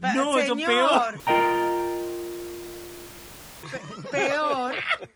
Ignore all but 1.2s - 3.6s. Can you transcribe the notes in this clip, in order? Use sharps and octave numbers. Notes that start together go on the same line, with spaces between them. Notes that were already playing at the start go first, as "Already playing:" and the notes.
F4 A#4 D#5 G5 A#5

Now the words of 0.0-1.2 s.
Pa- No, eso Señor, peor.